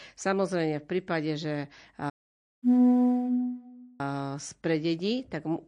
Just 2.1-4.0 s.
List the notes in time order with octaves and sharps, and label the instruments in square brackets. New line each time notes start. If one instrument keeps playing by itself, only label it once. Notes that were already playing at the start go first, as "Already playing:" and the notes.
[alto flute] B3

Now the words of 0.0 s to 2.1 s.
Samozrejme, v prípade, že